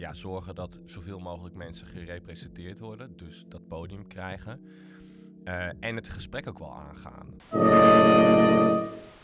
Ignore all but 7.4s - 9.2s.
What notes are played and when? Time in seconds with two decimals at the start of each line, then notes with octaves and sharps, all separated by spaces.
7.52 F#1 A2 D3 D5 D#5